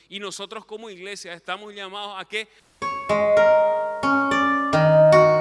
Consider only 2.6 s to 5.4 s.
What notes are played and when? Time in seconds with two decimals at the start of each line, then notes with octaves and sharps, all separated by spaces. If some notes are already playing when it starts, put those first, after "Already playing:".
2.82 C#5
3.09 G#3
3.37 A#4
4.03 C#4
4.31 D5
4.73 D#3
5.12 F#4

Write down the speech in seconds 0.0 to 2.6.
Y nosotros como iglesia estamos llamados a qué?